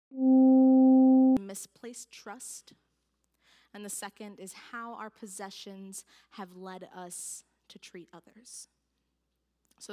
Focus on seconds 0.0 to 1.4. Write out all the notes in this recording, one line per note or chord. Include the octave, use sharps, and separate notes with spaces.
C4